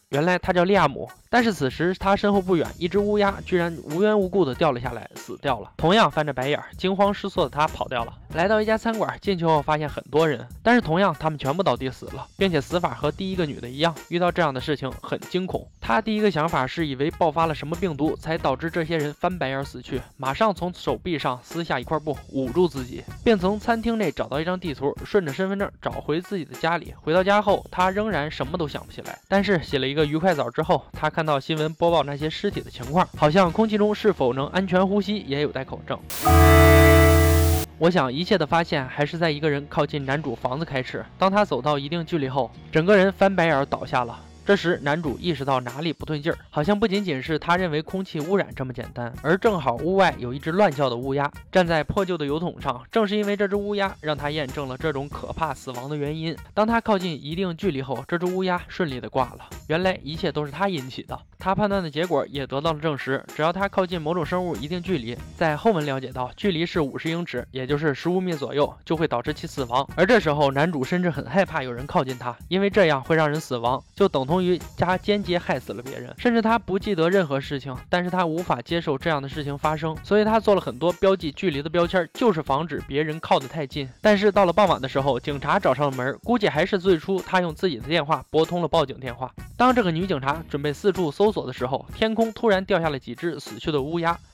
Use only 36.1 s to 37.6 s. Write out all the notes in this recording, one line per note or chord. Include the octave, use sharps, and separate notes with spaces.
E2 D3 E4 F#5 D#6